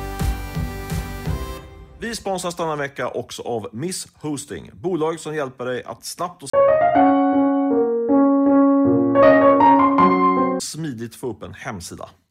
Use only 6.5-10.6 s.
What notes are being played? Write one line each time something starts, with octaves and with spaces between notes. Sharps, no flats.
C#5
D#5
F5
C#4 F#5
C#4
A#3
C#4
C#4
A#2
C#5
C#4 D#5
C#5
C#4 A#5
C6
F#3 C6
C4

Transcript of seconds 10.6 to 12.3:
smidigt få upp en hemsida.